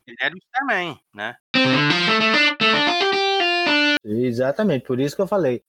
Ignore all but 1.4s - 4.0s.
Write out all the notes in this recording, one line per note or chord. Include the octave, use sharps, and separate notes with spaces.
C4
C3
D3
F3
A3
A3
D4
A3
D4
F4
G4
G4
F4
D4